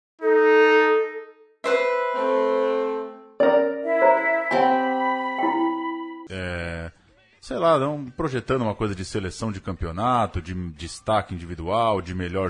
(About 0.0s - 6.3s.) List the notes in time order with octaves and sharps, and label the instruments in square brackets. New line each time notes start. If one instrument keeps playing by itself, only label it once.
[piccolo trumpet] D#4 [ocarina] A4
[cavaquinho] B4 C5 E5
[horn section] A3 C4
[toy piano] C#4 [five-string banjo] A#4 D5
[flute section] E4 E5
[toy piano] C5 A#5
[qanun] C4 G4 [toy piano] F#5 G#5 [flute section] B5
[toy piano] E4 G5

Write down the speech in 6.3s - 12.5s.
É... Sei lá, não, projetando uma coisa de seleção de campeonato, de destaque individual, de melhor